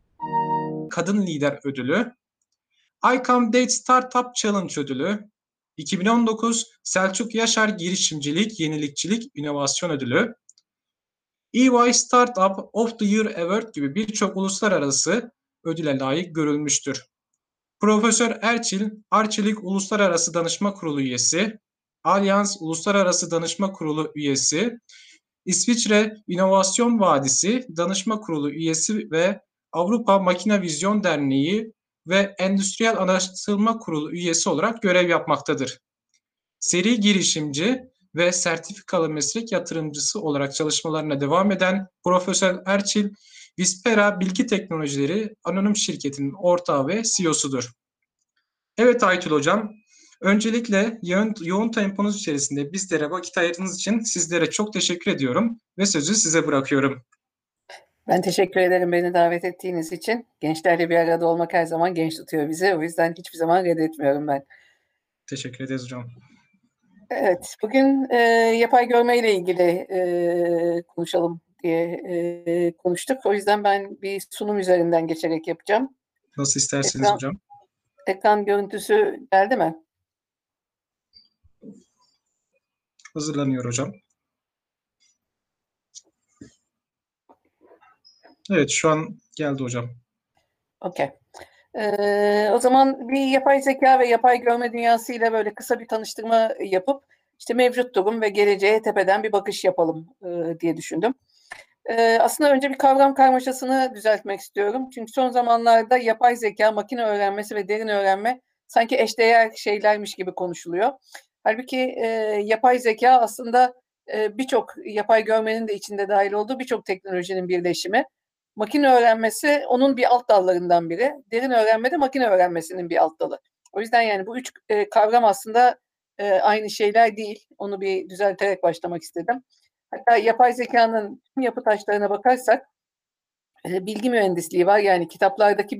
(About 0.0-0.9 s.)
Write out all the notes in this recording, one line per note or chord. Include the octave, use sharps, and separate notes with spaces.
D#3 F#3 A#3 D#4 A#5